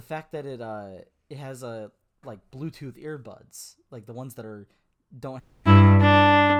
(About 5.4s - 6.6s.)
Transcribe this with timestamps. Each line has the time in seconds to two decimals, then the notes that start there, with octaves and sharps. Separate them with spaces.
5.66 G2 E4
6.00 D4